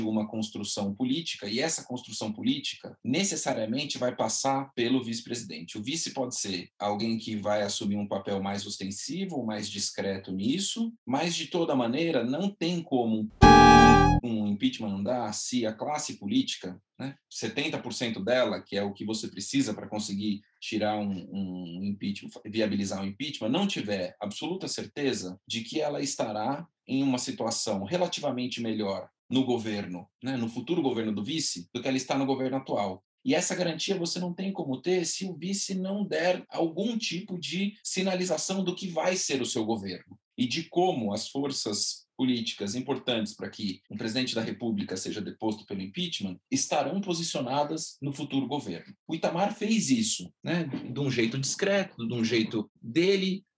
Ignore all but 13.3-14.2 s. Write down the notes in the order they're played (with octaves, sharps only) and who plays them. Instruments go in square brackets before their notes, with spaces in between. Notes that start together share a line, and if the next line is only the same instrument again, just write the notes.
[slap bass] E1 C#4 D4 [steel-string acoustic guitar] A#2 A3 A#3 [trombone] G4 [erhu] G#5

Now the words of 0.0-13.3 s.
uma construção política e essa construção política necessariamente vai passar pelo vice-presidente. O vice pode ser alguém que vai assumir um papel mais ostensivo, mais discreto nisso, mas de toda maneira não tem como